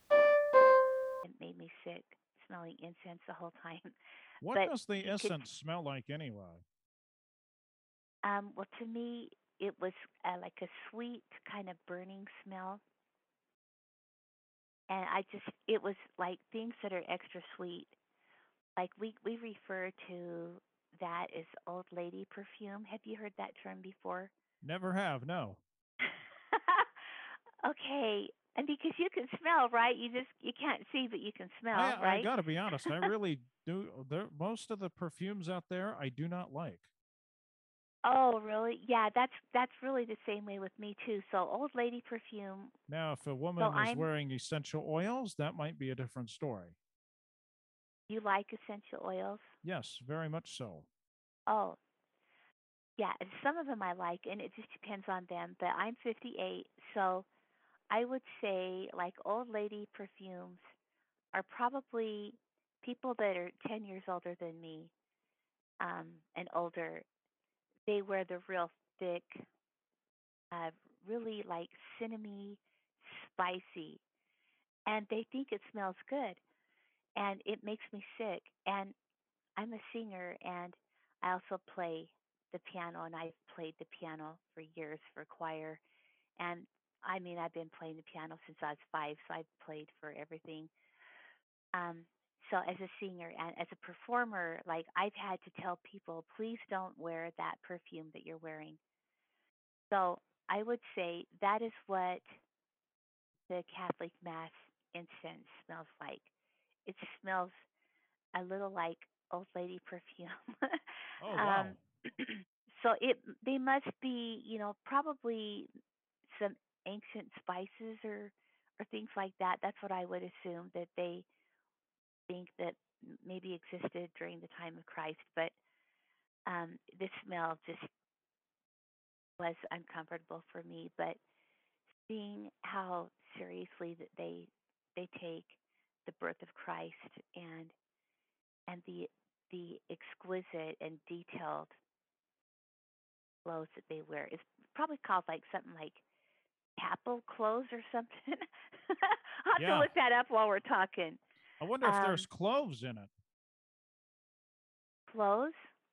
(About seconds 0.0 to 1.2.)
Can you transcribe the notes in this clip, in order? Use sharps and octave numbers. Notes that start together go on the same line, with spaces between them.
D5
C5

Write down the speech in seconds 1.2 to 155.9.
of made me sick smelling incense the whole time. What But does the you could incense smell like anyway? um well to me it was uh, like a sweet kind of burning smell and I just it was like things that are extra sweet. Like we we refer to that as old lady perfume. Have you heard that term before? Never have, no. okay, and because you can smell, right? You just you can't see, but you can smell, I, I got to be honest. I really do. There, most of the perfumes out there, I do not like. oh, really? Yeah, that's that's really the same way with me too. So old lady perfume. Now, if a woman is I'm- wearing essential oils, that might be a different story. You like essential oils? Yes, very much so. Oh, yeah. And some of them I like, and it just depends on them. But I'm 58, so I would say like old lady perfumes are probably people that are 10 years older than me um, and older. They wear the real thick, uh, really like cinnamony, spicy, and they think it smells good, and it makes me sick. And I'm a singer, and I also play the piano, and I've played the piano for years for choir. And I mean, I've been playing the piano since I was five, so I've played for everything. Um, so as a singer and as a performer, like I've had to tell people, please don't wear that perfume that you're wearing. So I would say that is what the Catholic Mass incense smells like. It smells a little like old lady perfume. Oh, wow. Um, so it they must be, you know, probably ancient spices or or things like that. That's what I would assume that they think that maybe existed during the time of Christ. But um, this smell just was uncomfortable for me. But seeing how seriously that they they take the birth of Christ and and the the exquisite and detailed clothes that they wear is probably called like something like apple clothes or something. I'll have Yeah. to look that up while we're talking. I wonder if there's um, cloves in it. Clothes?